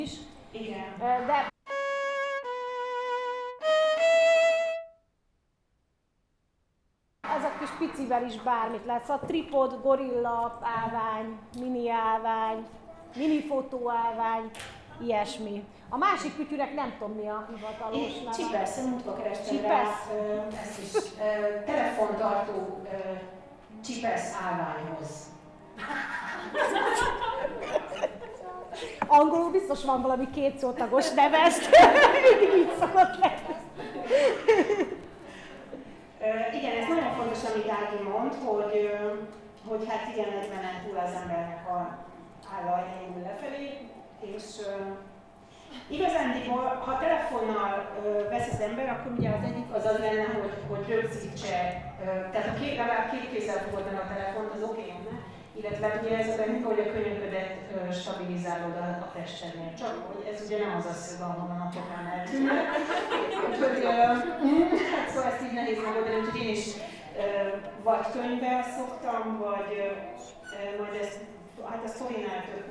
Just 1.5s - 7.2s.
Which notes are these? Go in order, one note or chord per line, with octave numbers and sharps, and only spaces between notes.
C#5
B4
D#5
E5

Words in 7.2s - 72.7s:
ezek kis picivel is bármit lehet. Szóval tripod, gorilla, állvány, mini állvány, mini fotóállvány, ilyesmi. A másik kütyűnek nem tudom mi a hivatalos neve. csipesz, múltkor kerestem Csipesz. rá ö, ezt is. Ö, telefontartó ö, csipesz állványhoz. Angolul biztos van valami kétszótagos neve, ezt mindig így szokott lenni. Igen, ez nagyon fontos, amit Ági mond, hogy, hogy hát igen, egy menen túl az embernek a enyhül lefelé, és igazándiból, ha telefonnal ö, vesz az ember, akkor ugye az egyik az az lenne, hogy, hogy rögzítse, ö, tehát ha két, legalább két kézzel fogod meg a telefont, az oké lenne, illetve ugye ez az, amikor hogy a könyöködet ö, stabilizálod a, a testednél. Csak hogy ez ugye nem az a szög, ahonnan a. Úgyhogy, ö, hát szóval ezt így nehéz megoldani, úgyhogy én is ö, vagy könyvvel szoktam, vagy ö, majd ezt, hát a sztorinál tök